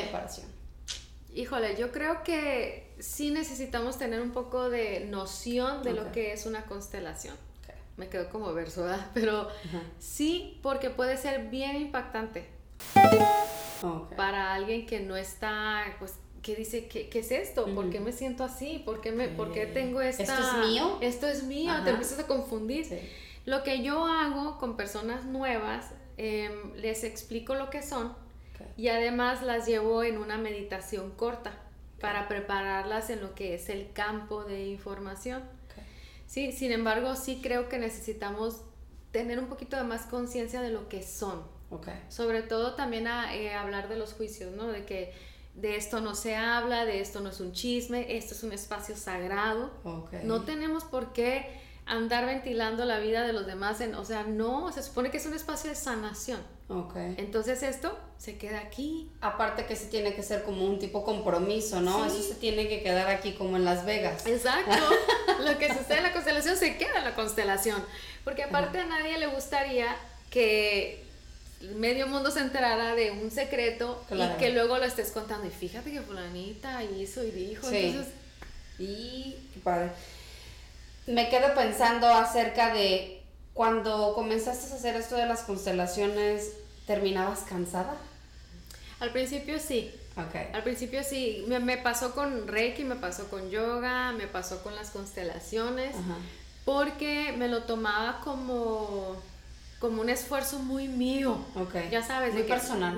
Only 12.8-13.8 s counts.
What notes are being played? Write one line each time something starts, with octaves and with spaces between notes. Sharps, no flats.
G4
E5
A4
G#4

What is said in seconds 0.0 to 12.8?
preparación? Híjole, yo creo que sí necesitamos tener un poco de noción de lo que es una constelación. Me quedo como verso, ¿verdad? Pero Ajá. sí, porque puede ser bien impactante